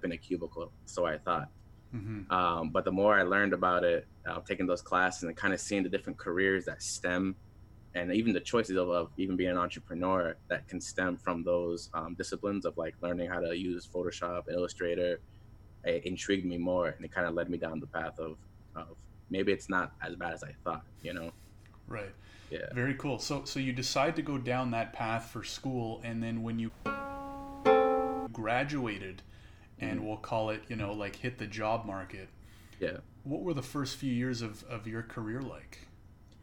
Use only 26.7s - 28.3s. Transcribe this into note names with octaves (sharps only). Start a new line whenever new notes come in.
C#4
C4 C#4 A4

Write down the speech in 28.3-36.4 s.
graduated and Mm-hmm. we'll call it, you know, like hit the job market, Yeah. what were the first few years of, of your career like?